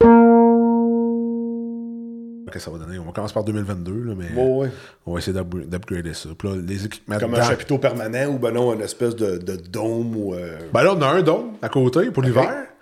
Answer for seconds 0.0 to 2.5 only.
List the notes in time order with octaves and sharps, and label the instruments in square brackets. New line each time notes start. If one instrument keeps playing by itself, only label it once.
[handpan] A#3 A#4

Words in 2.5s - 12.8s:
ce que ça va donner. On va commencer par 2022, là, mais ouais. on va essayer d'upgra- d'upgrader ça. Puis là, les équipements Comme un chapiteau permanent ou ben non, une espèce de, de dôme ou. euh, ben là, on a un dôme à côté pour l'hiver.